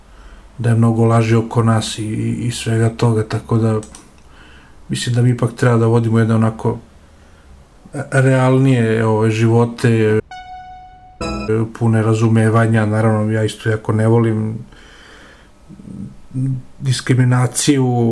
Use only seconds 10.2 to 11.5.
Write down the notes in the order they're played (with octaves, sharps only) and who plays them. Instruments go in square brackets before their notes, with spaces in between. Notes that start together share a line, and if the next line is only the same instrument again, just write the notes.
[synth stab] F#5
B1 E3 G#3 E6 D#7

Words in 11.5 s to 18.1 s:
pune razumevanja, naravno ja isto jako ne volim diskriminaciju,